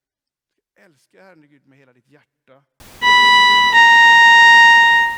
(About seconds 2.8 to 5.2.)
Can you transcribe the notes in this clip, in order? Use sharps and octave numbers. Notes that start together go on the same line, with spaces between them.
B5
A#5